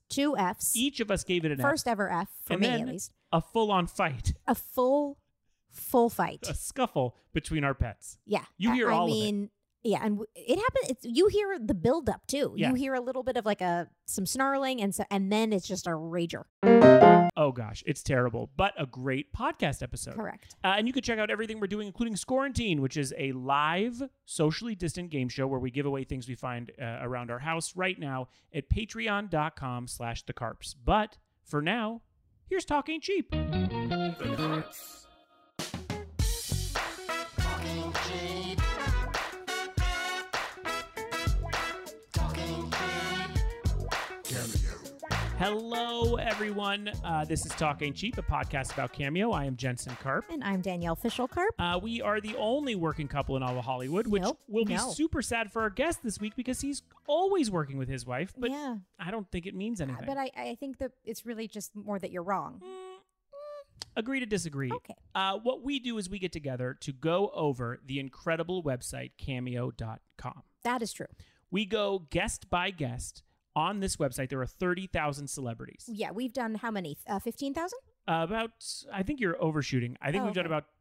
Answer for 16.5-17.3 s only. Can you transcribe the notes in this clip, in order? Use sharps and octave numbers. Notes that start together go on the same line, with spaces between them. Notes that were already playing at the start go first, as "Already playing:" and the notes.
G3 A#3
C3 D#5
F3 G#3 F5